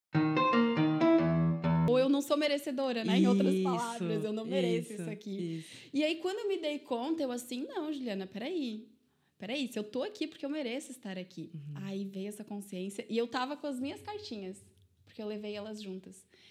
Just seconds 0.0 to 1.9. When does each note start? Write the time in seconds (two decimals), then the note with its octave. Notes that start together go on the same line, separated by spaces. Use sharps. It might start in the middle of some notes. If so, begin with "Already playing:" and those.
0.15 D#3
0.37 C5
0.53 A#3
0.77 D#3
1.01 E4
1.18 E2
1.64 E2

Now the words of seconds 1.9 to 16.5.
Ou eu não sou merecedora, né? Isso, em outras palavras, eu não mereço isso, isso aqui. Isso. E aí, quando eu me dei conta, eu assim, não, Juliana, peraí. Peraí, se eu tô aqui porque eu mereço estar aqui. Uhum. Aí veio essa consciência. E eu tava com as minhas cartinhas, porque eu levei elas juntas.